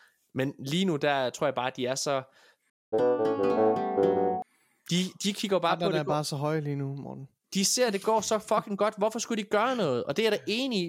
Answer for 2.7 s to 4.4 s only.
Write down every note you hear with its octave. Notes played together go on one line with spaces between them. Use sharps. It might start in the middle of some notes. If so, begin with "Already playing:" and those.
A2
B2 D4
A2
C#4
G2
B3
A3
A2
G3
G2
F#3
G2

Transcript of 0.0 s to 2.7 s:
Men lige nu, der tror jeg bare, at de er så...